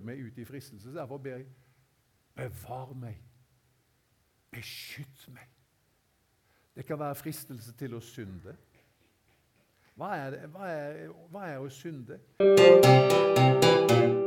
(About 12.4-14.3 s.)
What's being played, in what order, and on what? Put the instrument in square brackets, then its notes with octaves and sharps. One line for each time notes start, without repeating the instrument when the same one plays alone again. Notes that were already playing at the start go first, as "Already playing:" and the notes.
Already playing: [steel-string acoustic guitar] G3
F3
C3 G3
E3
C3
E3
A#2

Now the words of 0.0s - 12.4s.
meg ut i fristelse. Derfor ber jeg, bevar meg. Beskytt meg. Det kan være fristelse til å synde. Hva er, hva, er, hva er, å synde?